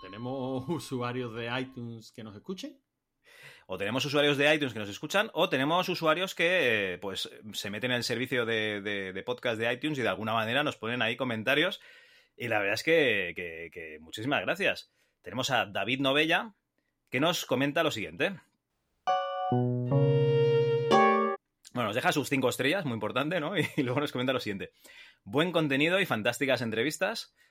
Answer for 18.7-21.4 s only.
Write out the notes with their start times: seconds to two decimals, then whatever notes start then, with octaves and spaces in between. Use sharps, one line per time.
19.07 C#5 F#5 D6
19.52 B2
19.91 C#3 A#4
20.91 A3 G4 C#5 D5